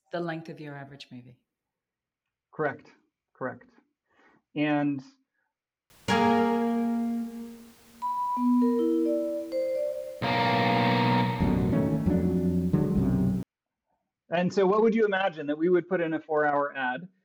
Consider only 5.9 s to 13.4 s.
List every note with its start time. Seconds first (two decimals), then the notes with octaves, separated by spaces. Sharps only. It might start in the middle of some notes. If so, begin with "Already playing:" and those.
6.08 A#3 G#4 A#4
8.02 B5
8.37 B3
8.62 A#4
8.79 E4
9.06 D5
9.52 C5
9.75 D5
10.22 B1 A#3
11.40 A1 F#2 B2 D3
11.72 D#3 A3 C#4
12.06 F2 F#3 C4 D4
12.73 D3 F#3 G#3
12.95 B1 F#2 C3